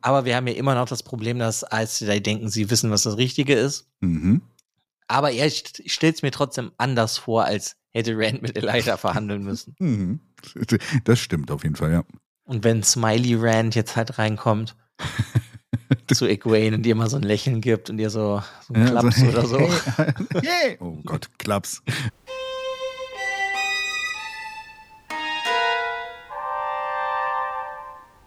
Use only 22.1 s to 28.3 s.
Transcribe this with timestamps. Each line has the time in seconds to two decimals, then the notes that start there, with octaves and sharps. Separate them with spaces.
22.27 C5
23.15 G4 B6
23.54 D#6 B6
24.17 A5
25.10 D#4 G#5 A#5
25.45 A#4 B4 F5
26.30 C5 D5 G5 A5 A#5 C6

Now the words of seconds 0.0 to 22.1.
Aber wir haben ja immer noch das Problem, dass Aes Sedai denken, sie wissen, was das Richtige ist. Mhm. Aber er st stellt es mir trotzdem anders vor, als hätte Rand mit Elida verhandeln müssen. Mhm. Das stimmt auf jeden Fall, ja. Und wenn Smiley Rand jetzt halt reinkommt zu Egwene und ihr mal so ein Lächeln gibt und ihr so, so einen Ja, Klaps oder so, Hey. Oh Gott, Klaps.